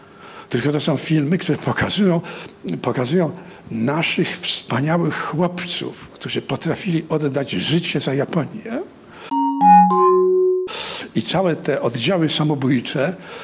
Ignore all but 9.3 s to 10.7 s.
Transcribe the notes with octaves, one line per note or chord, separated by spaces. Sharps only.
C#4 A#5
F#3 G#5
F#4 C6